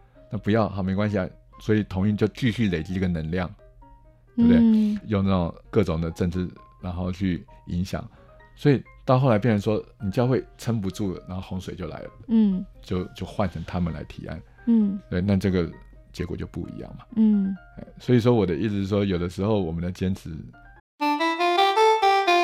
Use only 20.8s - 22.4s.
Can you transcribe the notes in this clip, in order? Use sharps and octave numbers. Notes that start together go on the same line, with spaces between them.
D4
E4
F4
G4
A4
G4
F4